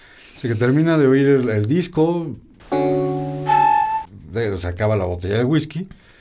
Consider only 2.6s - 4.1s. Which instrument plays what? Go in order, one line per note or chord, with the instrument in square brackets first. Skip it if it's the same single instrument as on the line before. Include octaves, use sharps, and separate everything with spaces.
[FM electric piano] D3 C#4 F#4
[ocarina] G#5 [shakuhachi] A5